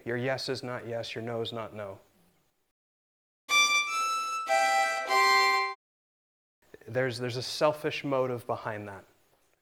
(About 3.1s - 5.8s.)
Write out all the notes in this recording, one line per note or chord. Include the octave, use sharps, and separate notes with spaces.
D6
E6
E5 G5
G4 C6